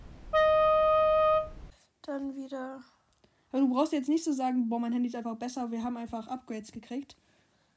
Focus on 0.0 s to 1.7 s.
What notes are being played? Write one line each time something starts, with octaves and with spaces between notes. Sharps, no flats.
D#5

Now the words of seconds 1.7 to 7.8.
Dann wieder Aber du brauchst jetzt nicht so sagen, boah, mein Handy ist einfach besser. Wir haben einfach Upgrades gekriegt.